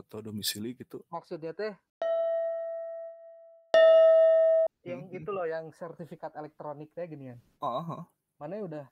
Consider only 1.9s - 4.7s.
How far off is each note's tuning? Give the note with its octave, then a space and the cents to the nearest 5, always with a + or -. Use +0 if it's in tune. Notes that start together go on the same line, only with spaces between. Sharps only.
E5 +10
E5 -30